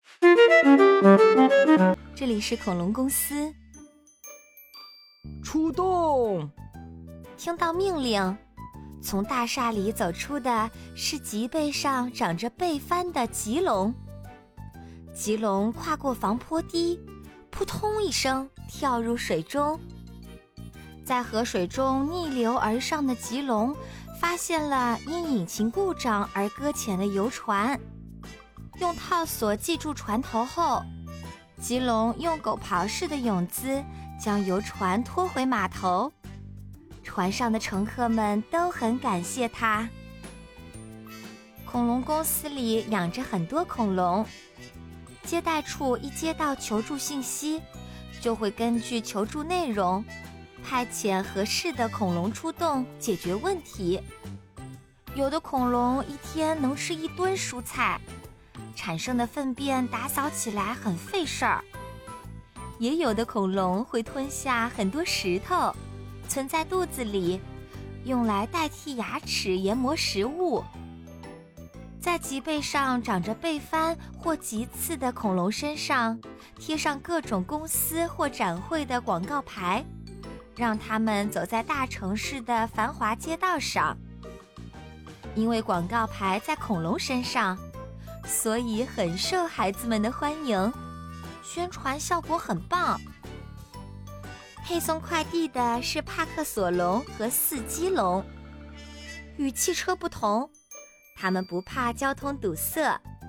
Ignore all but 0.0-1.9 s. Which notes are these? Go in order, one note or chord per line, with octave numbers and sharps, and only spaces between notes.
F4
A#4
E5
C#4
G4
G3
A4
C4
C#5
D#4
F#3